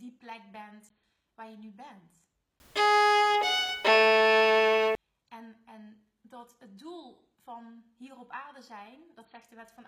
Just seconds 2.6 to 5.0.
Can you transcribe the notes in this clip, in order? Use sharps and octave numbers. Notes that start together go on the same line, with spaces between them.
G#4
F#5
A3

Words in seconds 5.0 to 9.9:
En, en dat het doel van hier op aarde zijn, dat zegt de wet van